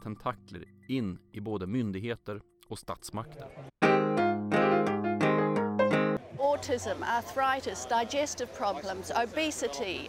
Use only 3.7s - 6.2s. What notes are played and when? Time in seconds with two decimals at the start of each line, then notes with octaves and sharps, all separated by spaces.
3.82 D#3 G#3 C4 G4
4.17 G#2 F4
4.52 D#3 G#3 C4 F4
4.61 G4
4.71 F4
4.86 G#2 G4
5.04 F4
5.21 D#3 G#3 C4 G4
5.38 G#4
5.56 G#2 A#4
5.79 C5
5.91 D#3 G#3 C4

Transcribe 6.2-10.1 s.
Autism, arthritis, digestive problems, obesity,